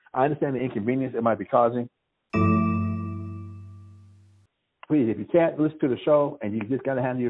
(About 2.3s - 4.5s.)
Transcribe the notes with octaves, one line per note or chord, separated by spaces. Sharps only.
G2 F3 A3 E4 D6 E7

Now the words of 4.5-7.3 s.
Please, if you can't listen to the show and you just got to handle your